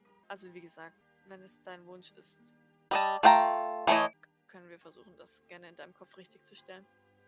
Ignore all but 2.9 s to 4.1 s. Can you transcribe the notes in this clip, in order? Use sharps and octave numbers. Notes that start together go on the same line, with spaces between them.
G3 D#5 A5
A3 F4 G5 A#5
E3 A3 C#5 D#5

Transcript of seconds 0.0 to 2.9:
Also wie gesagt, wenn es dein Wunsch ist,